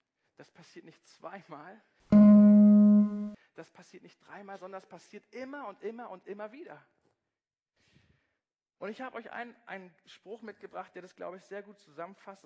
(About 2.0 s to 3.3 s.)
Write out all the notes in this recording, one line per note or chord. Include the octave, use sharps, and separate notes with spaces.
G#3